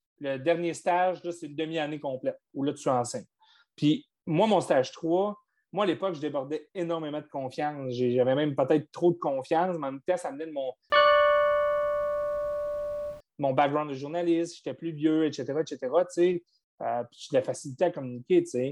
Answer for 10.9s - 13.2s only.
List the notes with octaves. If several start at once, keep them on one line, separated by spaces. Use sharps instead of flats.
D5 C#6 F#6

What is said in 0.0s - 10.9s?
Le dernier stage, c'est une demi-année complète où là, tu enseignes. Puis moi, mon stage 3, moi, à l'époque, je débordais énormément de confiance. J'avais même peut-être trop de confiance, mais en même temps, ça venait de mon,